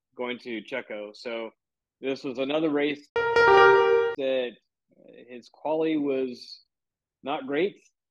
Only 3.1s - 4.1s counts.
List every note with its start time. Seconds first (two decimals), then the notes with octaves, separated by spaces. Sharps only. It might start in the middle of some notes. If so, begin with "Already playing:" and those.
3.16 A#4
3.36 A#4
3.48 G4
3.57 A#4